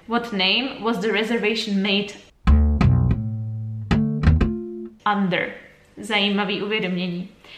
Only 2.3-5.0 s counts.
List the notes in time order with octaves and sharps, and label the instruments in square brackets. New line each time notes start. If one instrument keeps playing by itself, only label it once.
[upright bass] D2
B1 F2
A2
D3 A3
D#2 C4
A3 F4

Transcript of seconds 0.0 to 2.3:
What name was the reservation made